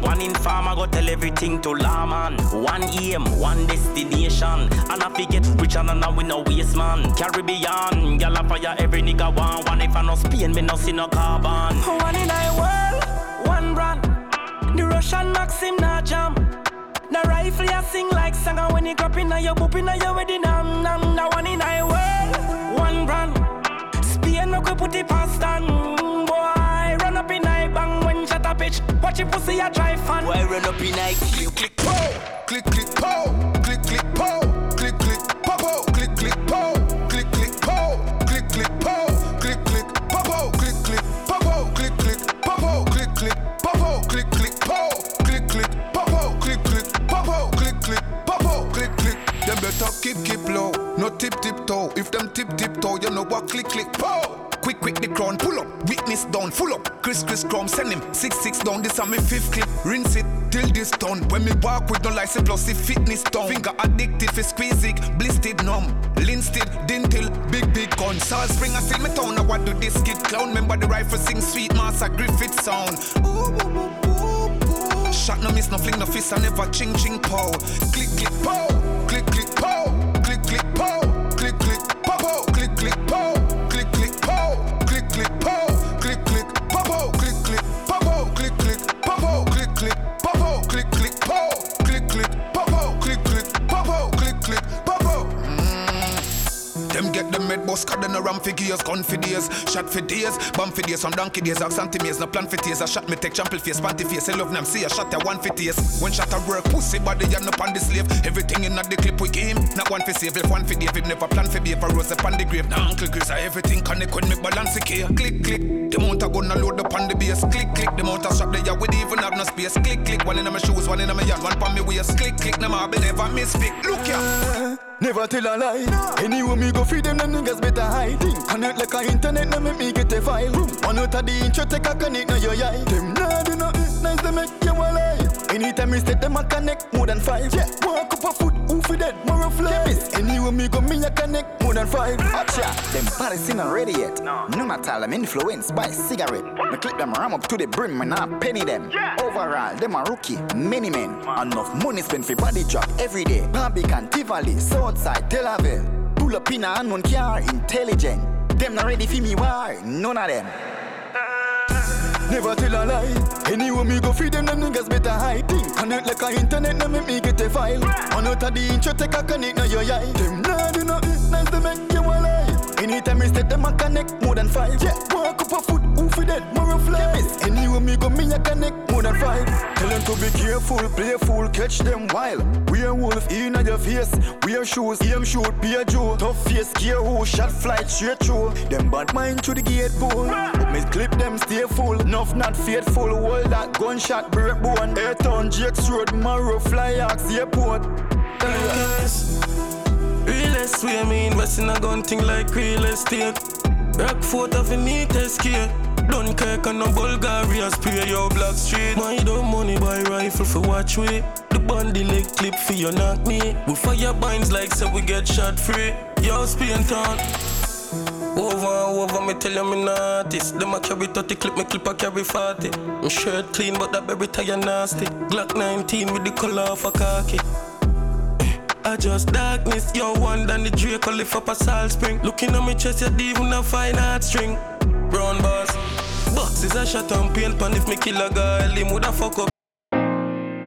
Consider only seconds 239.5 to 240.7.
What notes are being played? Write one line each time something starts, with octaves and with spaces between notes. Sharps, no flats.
A#2 F3 C4 D#4